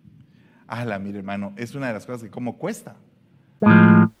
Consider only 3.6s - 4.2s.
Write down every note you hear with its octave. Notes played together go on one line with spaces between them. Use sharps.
A2 F3 G#3